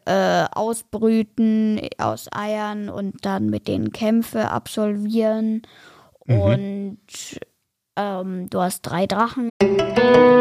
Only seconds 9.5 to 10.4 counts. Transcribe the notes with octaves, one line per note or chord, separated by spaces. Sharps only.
G3
E4
A#3 B3
D#3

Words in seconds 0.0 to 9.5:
äh, ausbrüten aus Eiern und dann mit denen Kämpfe absolvieren. Mhm. Und ähm, du hast drei Drachen